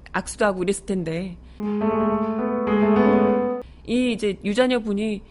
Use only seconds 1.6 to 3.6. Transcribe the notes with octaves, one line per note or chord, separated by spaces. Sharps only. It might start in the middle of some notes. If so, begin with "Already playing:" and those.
Already playing: G#3
A3
G#3
A3
B3
G#3
A3
B3
C#4
B3